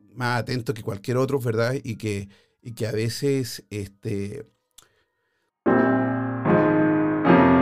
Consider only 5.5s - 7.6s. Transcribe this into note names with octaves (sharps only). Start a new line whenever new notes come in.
A#1 A#2 G3 C4
G#1 G#2 F3 G#3
F2 C3 F3 A#3 C#4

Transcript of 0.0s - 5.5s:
más atentos que cualquier otro, ¿verdad? Y que, y que a veces este,